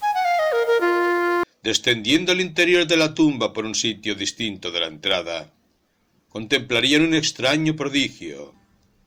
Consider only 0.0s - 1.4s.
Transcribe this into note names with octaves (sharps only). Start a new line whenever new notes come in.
G#5
F#5
F5
D#5
A#4
A#4
F4